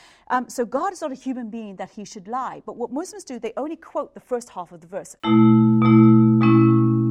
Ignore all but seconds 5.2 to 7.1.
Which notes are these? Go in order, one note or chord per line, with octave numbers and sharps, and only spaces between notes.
B2 A3 E4
B2 A3 E4
B2 G#3 C#4 E4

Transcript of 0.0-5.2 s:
Um, so God is not a human being that he should lie. But what Muslims do, they only quote the first half of the verse.